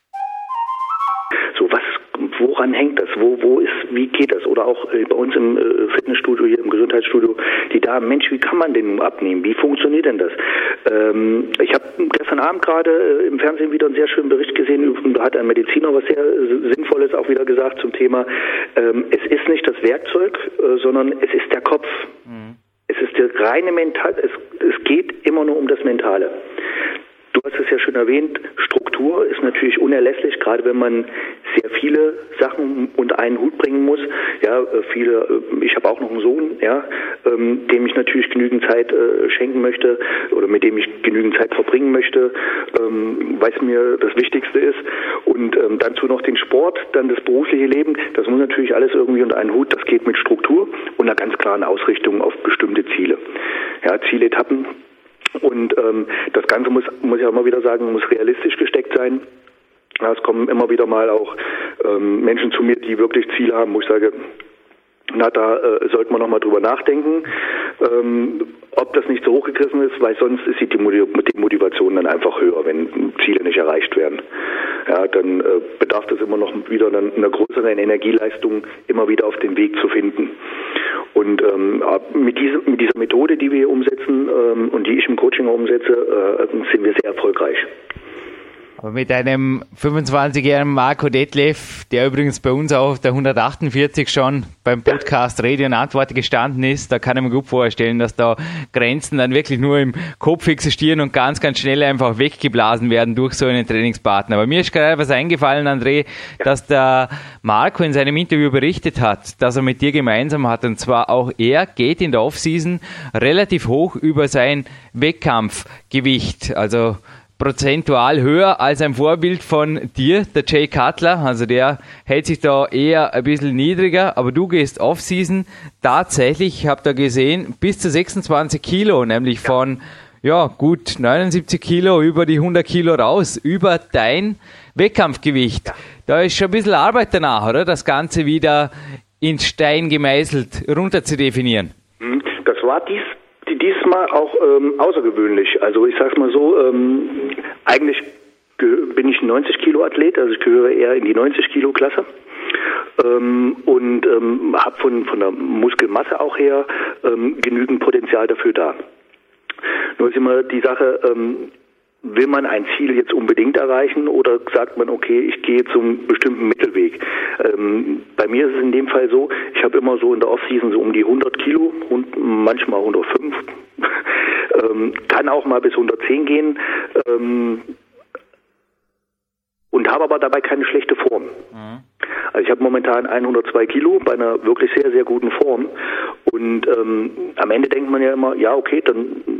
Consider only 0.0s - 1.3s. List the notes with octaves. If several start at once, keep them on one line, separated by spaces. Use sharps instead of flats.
G5
G#5
C6
A#5
C6
C6
E6
C#6
G5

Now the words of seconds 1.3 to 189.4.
So, was, woran hängt das? Wo, wo ist, wie geht das? Oder auch äh, bei uns im äh, Fitnessstudio, hier im Gesundheitsstudio, die Damen, Mensch, wie kann man den abnehmen? Wie funktioniert denn das? Ähm, ich habe gestern Abend gerade äh, im Fernsehen wieder einen sehr schönen Bericht gesehen, da hat ein Mediziner was sehr Sinnvolles auch wieder gesagt zum Thema, ähm, es ist nicht das Werkzeug, äh, sondern es ist der Kopf. Mhm. Es ist der reine Mental, es, es geht immer nur um das Mentale. Du hast es ja schon erwähnt, Struktur ist natürlich unerlässlich, gerade wenn man sehr viele Sachen unter einen Hut bringen muss. Ja, äh, viele, äh, ich habe auch noch einen Sohn, ja, ähm, dem ich natürlich genügend Zeit äh, schenken möchte oder mit dem ich genügend Zeit verbringen möchte, ähm, weil es mir das Wichtigste ist. Und ähm, dazu noch den Sport, dann das berufliche Leben, das muss natürlich alles irgendwie unter einen Hut. Das geht mit Struktur und einer ganz klaren Ausrichtung auf bestimmte Ziele. Ja, Zieletappen und ähm, das Ganze muss, muss ich auch immer wieder sagen, muss realistisch gesteckt sein. Ja, es kommen immer wieder mal auch ähm, Menschen zu mir, die wirklich Ziele haben, wo ich sage, na, da äh, sollte man nochmal drüber nachdenken, ähm, ob das nicht so hochgegriffen ist, weil sonst ist die Motivation dann einfach höher, wenn Ziele nicht erreicht werden. Ja, dann äh, bedarf es immer noch wieder einer größeren Energieleistung, immer wieder auf den Weg zu finden. Und ähm, mit, diesem, mit dieser Methode, die wir umsetzen ähm, und die ich im Coaching umsetze, äh, sind wir sehr erfolgreich. Mit einem 25-jährigen Marco Detlef, der übrigens bei uns auf der 148 schon beim Podcast Rede und Antwort gestanden ist, da kann ich mir gut vorstellen, dass da Grenzen dann wirklich nur im Kopf existieren und ganz, ganz schnell einfach weggeblasen werden durch so einen Trainingspartner. Aber mir ist gerade was eingefallen, André, dass der Marco in seinem Interview berichtet hat, dass er mit dir gemeinsam hat. Und zwar auch er geht in der Offseason relativ hoch über sein Wettkampfgewicht. Also prozentual höher als ein Vorbild von dir, der Jay Cutler. Also der hält sich da eher ein bisschen niedriger, aber du gehst Off-Season tatsächlich, ich habe da gesehen, bis zu 26 Kilo, nämlich von ja, gut 79 Kilo über die 100 Kilo raus, über dein Wettkampfgewicht. Da ist schon ein bisschen Arbeit danach, oder? Das Ganze wieder in Stein gemeißelt runter zu definieren. Hm, das war dies diesmal auch ähm, außergewöhnlich. Also ich sag's mal so, ähm, eigentlich bin ich ein 90 Kilo Athlet, also ich gehöre eher in die 90 Kilo Klasse. Ähm, und ähm, habe von, von der Muskelmasse auch her ähm, genügend Potenzial dafür da. Nur ist immer die Sache, ähm, will man ein Ziel jetzt unbedingt erreichen oder sagt man, okay, ich gehe zum bestimmten Mittelweg? Ähm, bei mir ist es in dem Fall so, ich habe immer so in der Offseason so um die 100 Kilo und manchmal 105, ähm, kann auch mal bis 110 gehen. Ähm, und habe aber dabei keine schlechte Form. Mhm. Also ich habe momentan 102 Kilo bei einer wirklich sehr, sehr guten Form. Und ähm, am Ende denkt man ja immer, ja okay, dann